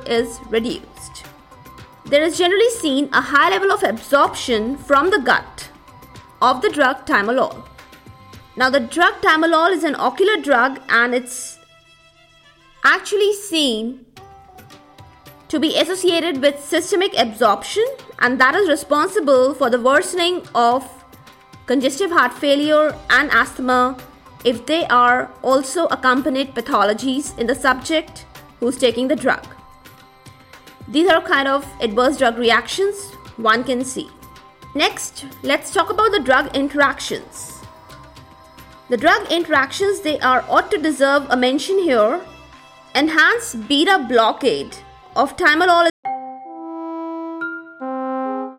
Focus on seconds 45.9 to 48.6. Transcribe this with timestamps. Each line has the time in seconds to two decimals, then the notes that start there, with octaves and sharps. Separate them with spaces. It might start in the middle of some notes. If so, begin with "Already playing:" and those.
46.05 C4 G5
46.46 E4
47.41 F6
47.82 C4
48.25 G#4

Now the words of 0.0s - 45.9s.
is reduced. There is generally seen a high level of absorption from the gut of the drug timolol. Now the drug timolol is an ocular drug and it's actually seen to be associated with systemic absorption, and that is responsible for the worsening of congestive heart failure and asthma if they are also accompanied pathologies in the subject who's taking the drug. These are kind of adverse drug reactions one can see. Next, let's talk about the drug interactions. The drug interactions they are ought to deserve a mention here enhanced beta blockade of timolol